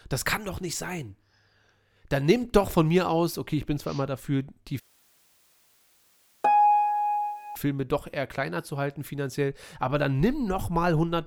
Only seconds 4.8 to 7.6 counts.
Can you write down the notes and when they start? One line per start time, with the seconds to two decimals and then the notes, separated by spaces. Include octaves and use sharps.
6.44 G#5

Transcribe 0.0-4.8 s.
Das kann doch nicht sein. Dann nimmt doch von mir aus, okay, ich bin zwar immer dafür, die